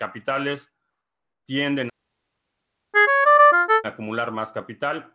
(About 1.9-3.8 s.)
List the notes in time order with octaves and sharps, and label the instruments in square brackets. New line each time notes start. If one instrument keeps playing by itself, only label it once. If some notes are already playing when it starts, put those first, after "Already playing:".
[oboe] G#4
C#5
D5
D5
F4
A4